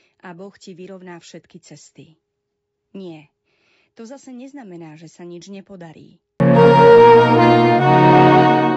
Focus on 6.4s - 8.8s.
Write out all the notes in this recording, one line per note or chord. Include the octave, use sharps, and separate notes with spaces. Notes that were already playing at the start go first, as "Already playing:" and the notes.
Already playing: C#3 F3 A#3 C#4
A#4
B2 A#3 D#4
F4
C#3 F3 A#3 D#4 F#4